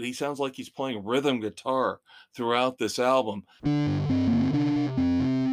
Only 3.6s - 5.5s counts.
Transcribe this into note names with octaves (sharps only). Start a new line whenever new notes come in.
D3 D4
G2
G2 C4
D3 A#3
C4
C3 D4
C3
F2 C4
C3